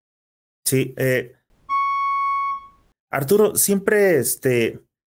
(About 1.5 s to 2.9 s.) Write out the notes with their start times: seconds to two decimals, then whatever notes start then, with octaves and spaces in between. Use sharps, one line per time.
1.69 C#6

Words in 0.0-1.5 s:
Sí, eh,